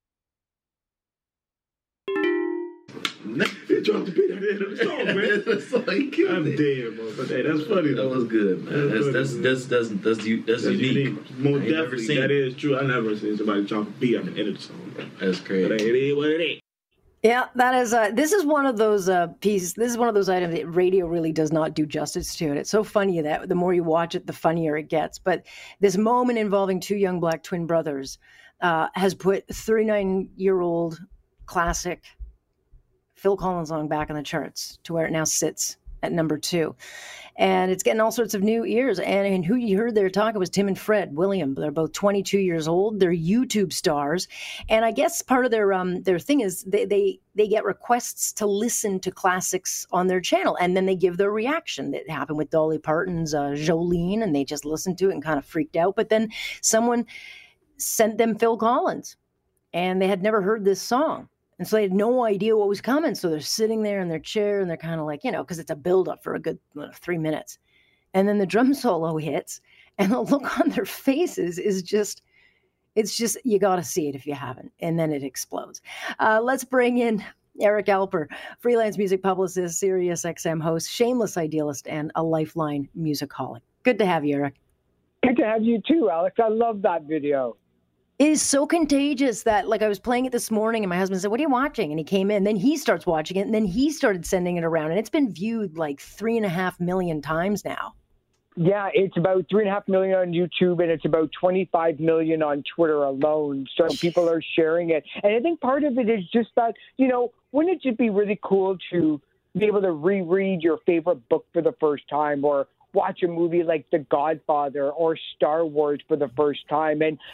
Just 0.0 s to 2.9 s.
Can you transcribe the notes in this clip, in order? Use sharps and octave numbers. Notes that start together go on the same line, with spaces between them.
G4
D#4
F4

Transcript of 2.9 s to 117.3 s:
He dropped the beat at the end of the song, man. that's so he killed I'm it. dead, bro. Hey, that's funny. Though. That was good, man. That's that's that's that's that's that's, that's, that's unique. unique. More definitely, that is true. I never seen somebody drop a beat at the end of the song. That's crazy. But it is what it is. Yeah, that is. Uh, this is one of those uh, pieces. This is one of those items that radio really does not do justice to. And it's so funny that the more you watch it, the funnier it gets. But this moment involving two young black twin brothers uh, has put 39 year old classic Phil Collins song back on the charts to where it now sits at number two. And it's getting all sorts of new ears. And, who you heard there talking was Tim and Fred William. They're both 22 years old. They're YouTube stars. And I guess part of their um, their thing is they, they they get requests to listen to classics on their channel, and then they give their reaction. That happened with Dolly Parton's uh, Jolene, and they just listened to it and kind of freaked out. But then someone sent them Phil Collins, and they had never heard this song. And so they had no idea what was coming. So they're sitting there in their chair and they're kind of like, you know, because it's a buildup for a good uh, three minutes. And then the drum solo hits, and the look on their faces is just, it's just, you got to see it if you haven't. And then it explodes. Uh, let's bring in Eric Alper, freelance music publicist, Sirius XM host, shameless idealist, and a lifeline musicaholic. Good to have you, Eric. Good to have you too, Alex. I love that video. It is so contagious that, like, I was playing it this morning, and my husband said, "What are you watching?" And he came in. Then he starts watching it, and then he started sending it around, and it's been viewed like three and a half million times now. Yeah, it's about three and a half million on YouTube, and it's about 25 million on Twitter alone. So people are sharing it, and I think part of it is just that you know, wouldn't it just be really cool to be able to reread your favorite book for the first time, or watch a movie like The Godfather or Star Wars for the first time. And